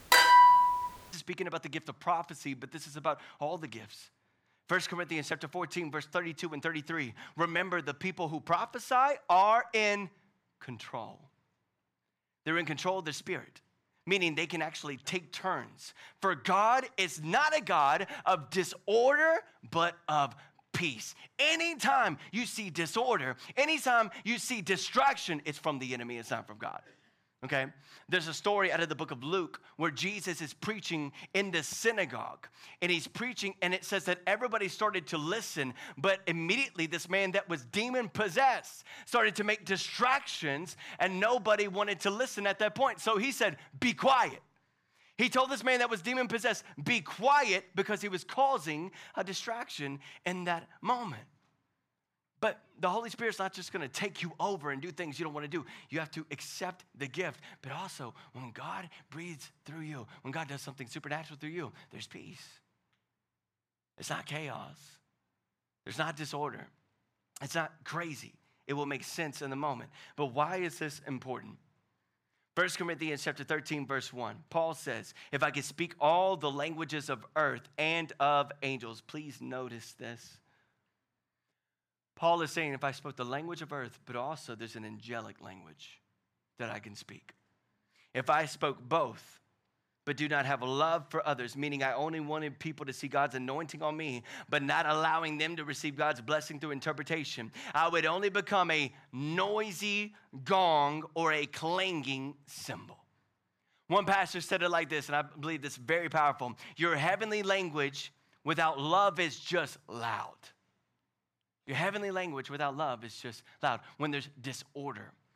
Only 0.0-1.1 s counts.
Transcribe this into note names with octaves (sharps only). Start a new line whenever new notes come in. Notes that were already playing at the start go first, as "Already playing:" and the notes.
B5 G6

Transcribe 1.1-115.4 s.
is speaking about the gift of prophecy, but this is about all the gifts. 1 Corinthians chapter 14, verse 32 and 33. Remember, the people who prophesy are in control. They're in control of their spirit, meaning they can actually take turns. For God is not a God of disorder, but of peace. Anytime you see disorder, anytime you see distraction, it's from the enemy, it's not from God. Okay? There's a story out of the book of Luke where Jesus is preaching in the synagogue. And he's preaching, and it says that everybody started to listen, but immediately this man that was demon possessed started to make distractions, and nobody wanted to listen at that point. So he said, Be quiet. He told this man that was demon possessed, Be quiet, because he was causing a distraction in that moment. But the Holy Spirit's not just to take you over and do things you don't want to do. You have to accept the gift. But also, when God breathes through you, when God does something supernatural through you, there's peace. It's not chaos. There's not disorder. It's not crazy. It will make sense in the moment. But why is this important? 1 Corinthians chapter 13 verse 1. Paul says, "If I could speak all the languages of earth and of angels." Please notice this. Paul is saying, if I spoke the language of earth, but also there's an angelic language that I can speak. If I spoke both, but do not have a love for others, meaning I only wanted people to see God's anointing on me, but not allowing them to receive God's blessing through interpretation, I would only become a noisy gong or a clanging cymbal. One pastor said it like this, and I believe this is very powerful. Your heavenly language without love is just loud. Your heavenly language without love is just loud. When there's disorder